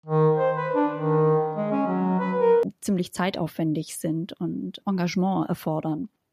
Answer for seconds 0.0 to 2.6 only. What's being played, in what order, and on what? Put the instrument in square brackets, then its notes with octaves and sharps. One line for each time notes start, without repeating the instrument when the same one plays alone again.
[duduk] D#3
C5
B4
D4
D#3
G#3
C#4
F#3
B4
A#4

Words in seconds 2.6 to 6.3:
ziemlich zeitaufwendig sind und Engagement erfordern.